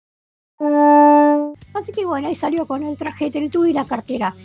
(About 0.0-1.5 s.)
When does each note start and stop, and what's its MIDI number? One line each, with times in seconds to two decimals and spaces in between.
0.62 1.52 62
0.62 1.34 81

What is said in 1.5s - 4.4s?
Así que bueno, ahí salió con el traje de Teletubby y la cartera.